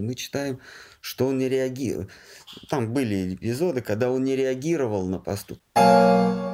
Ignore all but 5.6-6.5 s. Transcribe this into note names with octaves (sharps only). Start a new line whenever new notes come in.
B1 A#3 C#5 F5 G#5 A5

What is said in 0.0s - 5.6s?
мы читаем, что он не реагирует. Там были эпизоды, когда он не реагировал на поступок.